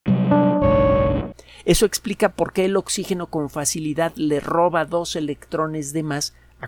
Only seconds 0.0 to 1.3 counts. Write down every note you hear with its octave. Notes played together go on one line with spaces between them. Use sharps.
C3 F#3 G3
D4
F#1 B1 G#2 C#5